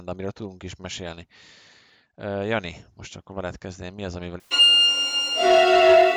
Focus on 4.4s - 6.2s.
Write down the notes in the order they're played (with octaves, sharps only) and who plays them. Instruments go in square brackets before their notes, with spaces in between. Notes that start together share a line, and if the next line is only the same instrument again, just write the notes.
[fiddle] F6
[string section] F#4 E5 F5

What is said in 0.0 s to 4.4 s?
de amiről tudunk is mesélni. Uh, Jani, most akkor veled kezdeni. Mi az, amivel